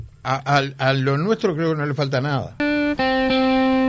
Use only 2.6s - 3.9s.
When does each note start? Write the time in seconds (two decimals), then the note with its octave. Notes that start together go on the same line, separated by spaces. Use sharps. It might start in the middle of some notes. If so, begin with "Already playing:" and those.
Already playing: D4
2.99 C4
3.30 C4